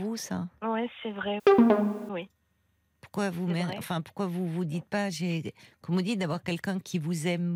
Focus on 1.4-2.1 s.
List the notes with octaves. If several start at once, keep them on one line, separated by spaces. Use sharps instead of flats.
G4
A#3
G#3